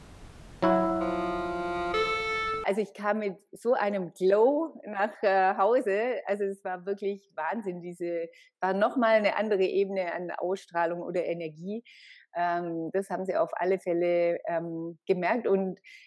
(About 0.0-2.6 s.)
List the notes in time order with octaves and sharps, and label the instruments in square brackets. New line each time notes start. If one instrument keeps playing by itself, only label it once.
[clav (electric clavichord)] F#3 E4 F#4
[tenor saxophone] F3
A4